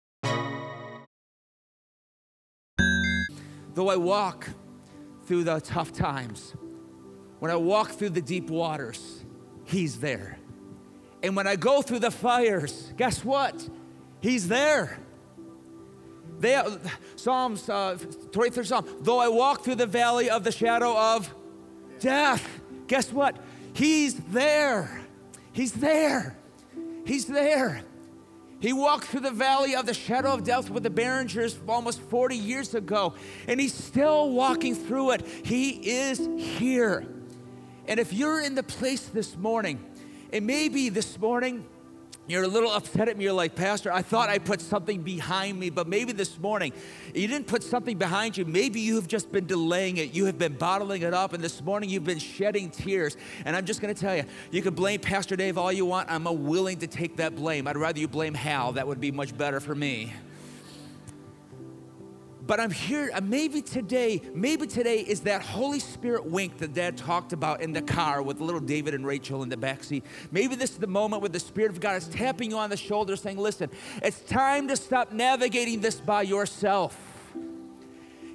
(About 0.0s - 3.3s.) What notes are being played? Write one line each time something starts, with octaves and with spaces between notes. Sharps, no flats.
A#2 C#3 D#5 B5 C#6 A#6
E2 F#3 A#3 G6 G#6
C7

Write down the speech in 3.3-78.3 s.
Though I walk through the tough times, when I walk through the deep waters, He's there. And when I go through the fires, guess what? He's there. They, Psalms, uh, 23rd Psalm, though I walk through the valley of the shadow of death, guess what? He's there. He's there. He's there. He walked through the valley of the shadow of death with the Berringers almost 40 years ago, and he's still walking through it. He is here. And if you're in the place this morning, and maybe this morning you're a little upset at me. You're like, Pastor, I thought I put something behind me, but maybe this morning you didn't put something behind you. Maybe you have just been delaying it. You have been bottling it up, and this morning you've been shedding tears. And I'm just going to tell you, you can blame Pastor Dave all you want. I'm willing to take that blame. I'd rather you blame Hal. That would be much better for me. But I'm here, uh, maybe today, maybe today is that Holy Spirit wink that Dad talked about in the car with little David and Rachel in the back seat. Maybe this is the moment where the Spirit of God is tapping you on the shoulder saying, Listen, it's time to stop navigating this by yourself.